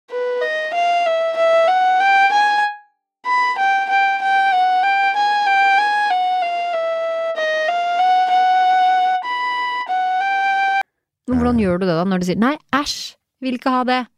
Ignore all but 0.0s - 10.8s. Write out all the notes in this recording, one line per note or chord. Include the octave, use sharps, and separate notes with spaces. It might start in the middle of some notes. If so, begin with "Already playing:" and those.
B4
D#5
F5
E5
E5
F#5
G5
G#5
B5
G5
G5
G5
F#5
G5
G#5
G5
G#5
F#5
F5
E5
D#5
F5
F#5
F#5
B5
F#5
G5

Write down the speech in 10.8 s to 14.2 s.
Men hvordan Eh. gjør du det da, når du sier nei, æsj, vil ikke ha det?